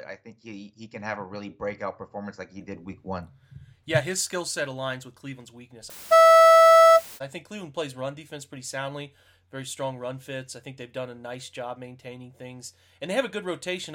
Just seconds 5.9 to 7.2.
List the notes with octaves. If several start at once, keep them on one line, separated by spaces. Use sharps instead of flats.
E5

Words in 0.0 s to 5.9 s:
I think he he can have a really breakout performance like he did week one. Yeah, his skill set aligns with Cleveland's weakness.